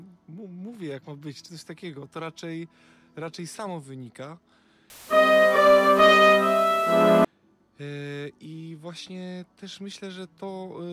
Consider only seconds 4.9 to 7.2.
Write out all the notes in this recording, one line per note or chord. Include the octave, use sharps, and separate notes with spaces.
G3 C4 D#5
D5
D#5
E5
F3 G#3 B3 D4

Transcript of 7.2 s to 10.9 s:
Yy, I właśnie też myślę, że to,